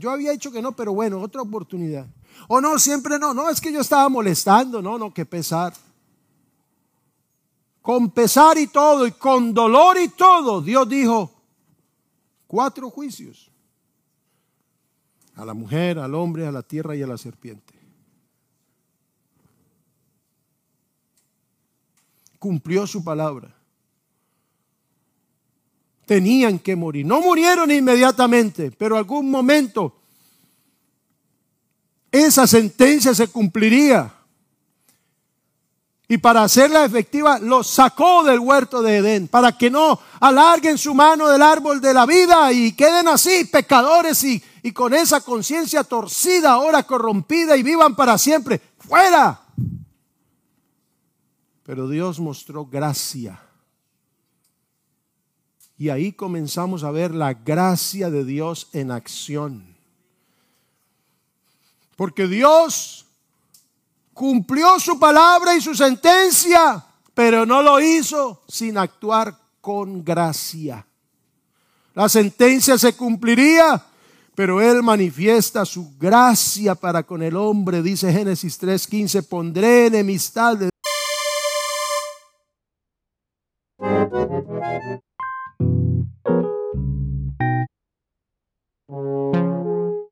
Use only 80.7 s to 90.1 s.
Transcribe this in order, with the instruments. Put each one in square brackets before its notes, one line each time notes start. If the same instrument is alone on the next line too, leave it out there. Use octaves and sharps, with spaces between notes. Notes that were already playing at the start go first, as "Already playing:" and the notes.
[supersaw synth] D5 C6
[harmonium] F2 G#2 G3 C4 G#4 C5
D#2 C#3 G#3 F#4 B4 F#5
G2 C#3 F3
B2 E3 G#3
E2 B2 F4 F5 G#5
G2 B2 A5
[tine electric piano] C6 G6
F#2 B2 E3
F3 B3 G#4 A#4 B4 C#5
G#4 B4
C2 C#3
B2 D#4 G5 A#6
[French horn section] C#3
[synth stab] F3
[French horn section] G#4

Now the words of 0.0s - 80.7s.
Yo había dicho que no, pero bueno, otra oportunidad. O no, siempre no, no, es que yo estaba molestando, no, no, que pesar. Con pesar y todo, y con dolor y todo, Dios dijo, cuatro juicios. A la mujer, al hombre, a la tierra y a la serpiente. Cumplió su palabra tenían que morir. No murieron inmediatamente, pero algún momento esa sentencia se cumpliría. Y para hacerla efectiva, los sacó del huerto de Edén, para que no alarguen su mano del árbol de la vida y queden así pecadores y, y con esa conciencia torcida, ahora corrompida y vivan para siempre. ¡Fuera! Pero Dios mostró gracia y ahí comenzamos a ver la gracia de Dios en acción. Porque Dios cumplió su palabra y su sentencia, pero no lo hizo sin actuar con gracia. La sentencia se cumpliría, pero Él manifiesta su gracia para con el hombre, dice Génesis 3:15, pondré enemistad, le